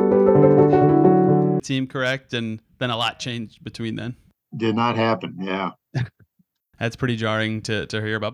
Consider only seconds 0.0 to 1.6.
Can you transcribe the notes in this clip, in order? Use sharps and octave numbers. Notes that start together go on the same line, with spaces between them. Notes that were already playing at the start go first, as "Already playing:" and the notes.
Already playing: G3 B3 F#4 A4
G3 G4 B4
A4 C5
D3
A4 C5
D3 F#4 A4
F#4
D3
E4
F#3 F#4
D3